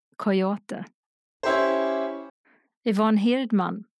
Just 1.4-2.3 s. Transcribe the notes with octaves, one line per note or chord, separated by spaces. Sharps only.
C#4 E4 G4 C5